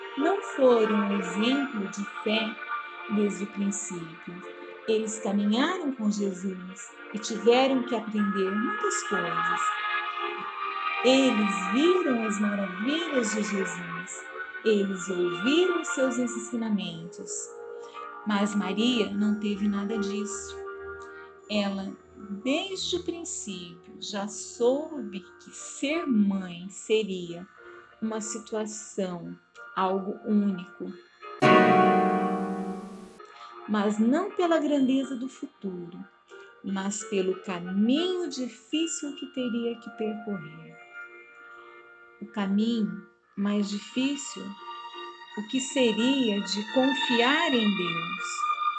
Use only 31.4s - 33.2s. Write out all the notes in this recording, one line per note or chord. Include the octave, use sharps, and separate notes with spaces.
F#3 G3 A3 A#3 D#4 F#4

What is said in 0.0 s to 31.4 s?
não foram um exemplo de fé desde o princípio. Eles caminharam com Jesus e tiveram que aprender muitas coisas. Eles viram as maravilhas de Jesus, eles ouviram seus ensinamentos. Mas Maria não teve nada disso. Ela, desde o princípio, já soube que ser mãe seria uma situação, algo único,